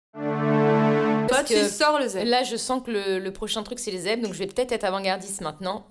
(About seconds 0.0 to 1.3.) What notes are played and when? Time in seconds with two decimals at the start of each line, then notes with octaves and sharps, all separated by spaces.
0.13 D3 A3 D4
0.62 E4